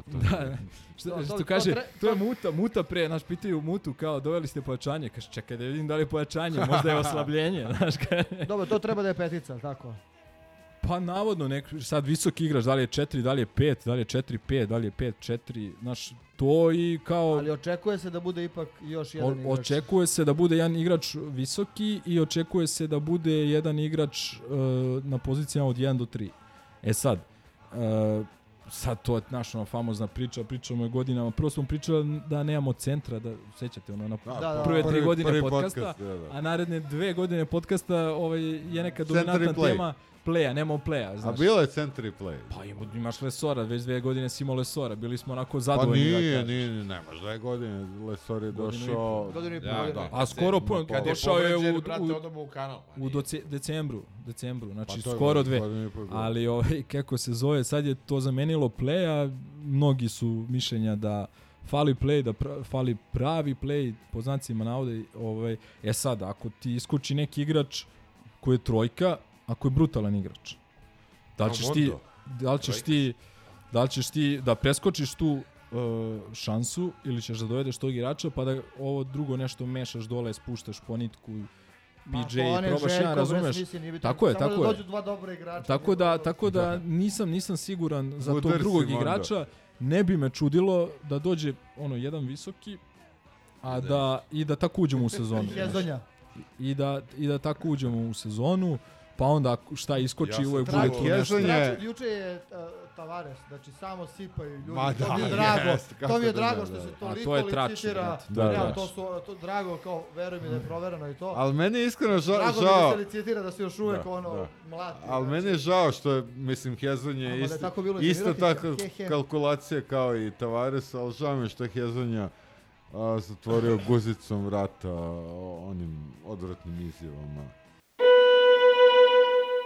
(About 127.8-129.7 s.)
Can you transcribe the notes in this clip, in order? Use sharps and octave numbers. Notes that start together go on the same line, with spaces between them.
B4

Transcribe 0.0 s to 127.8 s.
To. da, što, To- to- što to kaže, tre- to je muta, muta pre, znaš, pitaju mutu kao, doveli ste pojačanje, kaže, čekaj da vidim da li je pojačanje, možda je oslabljenje, znaš, kaže. Dobro, to treba da je petica, tako. Pa navodno, nek, sad visoki igrač, da li je 4, da li je 5, da li je 4-5, da li je 5-4, znaš, to i kao... Ali očekuje se da bude ipak još jedan O, igrač. očekuje se da bude jedan igrač visoki i očekuje se da bude jedan igrač uh, na pozicijama od 1 do 3. E sad, uh, sad to je naša ono, famozna priča, pričamo je godinama. Prvo smo pričali da nemamo centra, da sećate ono na Da, da, prve tri prvi- godine prvi podcasta, podcast, da, da. a naredne dve godine podcasta ovaj, je neka dominantna tema playa, nemamo playa, A znaš. bilo je centri play. Pa ima- imaš Lesora, već dve godine si imao Lesora, bili smo onako Pa zadovoljni. da nije, kažeš. nije, nije, nemaš dve godine, Lesor je Godinu i došao... Godinu i po, Da, da. A skoro po, Kad je došao je u, brate, u, odamo u kanal. Pa u doce, decembru, decembru, znači Pa to je skoro dve. Ali ovaj, kako se zove, sad je to zamenilo play-a, mnogi su mišljenja da fali play, da pra, fali pravi play, po znacima navode, ovaj, e sad, ako ti iskuči neki igrač koji je trojka, ako je brutalan igrač, da li ćeš ti, da li ćeš ti Da li ćeš ti da preskočiš tu uh, šansu ili ćeš da dovedeš tog igrača pa da ovo drugo nešto mešaš dole, spuštaš po nitku, Ma, PJ, je probaš jedan, bre, razumeš? mislim, Tako je, samo tako da je. dođu dva dobra igrača, Tako da, da- tako da Da. nisam nisam siguran za tog drugog onda. igrača. Ne bi me čudilo da dođe ono jedan visoki a da i da tako uđemo u sezonu. I da i da tako uđemo u sezonu. Pa onda šta iskoči Ja uvek bude tu nešto. Trač, juče je uh, Tavares, znači samo sipaju ljudi. Ma to da, mi je drago, jest, to mi je da drago ne, što da. se toliko to je trač, licitira. to je Ja, trač. to su to drago kao veruj mi da je provereno i to. Ali meni je iskreno ža, drago mi je žao. da se licitira da se još uvek Da, ono da. mlati. Ali znači. meni je žao što je, mislim, Hezon je Ama da je isto, he. kalkulacija kao i Tavares, ali žao mi je što je Hezonja a, zatvorio guzicom vrata onim odvratnim izjavama